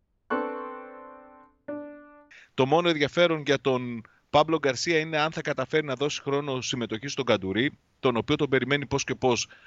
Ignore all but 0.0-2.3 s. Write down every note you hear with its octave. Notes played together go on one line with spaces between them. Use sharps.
B3 C4 D4 A4 C#6 F#6
D4